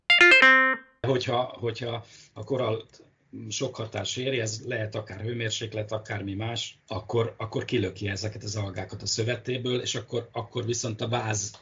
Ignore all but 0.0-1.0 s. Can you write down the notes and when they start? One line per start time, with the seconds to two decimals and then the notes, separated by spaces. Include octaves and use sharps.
0.10 F5
0.21 F4
0.31 C5
0.42 C4